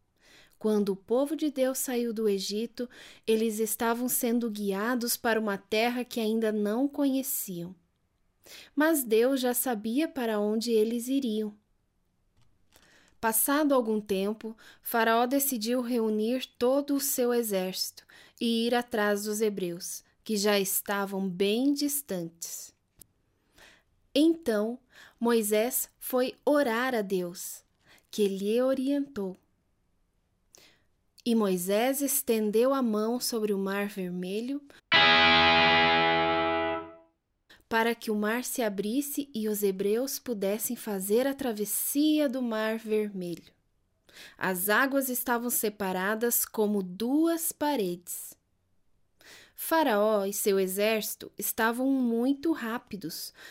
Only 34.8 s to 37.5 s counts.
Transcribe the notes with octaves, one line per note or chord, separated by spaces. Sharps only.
E4 G#4